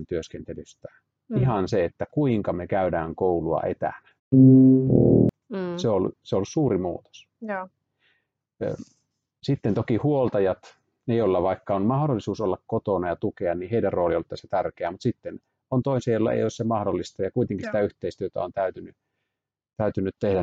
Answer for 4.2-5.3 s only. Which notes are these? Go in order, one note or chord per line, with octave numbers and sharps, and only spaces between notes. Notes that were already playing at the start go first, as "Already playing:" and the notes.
C3
D#1